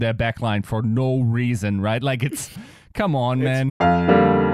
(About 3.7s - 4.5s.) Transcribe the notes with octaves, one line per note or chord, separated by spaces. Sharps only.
F2 F5
D3 G3 A#3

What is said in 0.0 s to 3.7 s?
their backline for no reason, right? Like it's come on, man.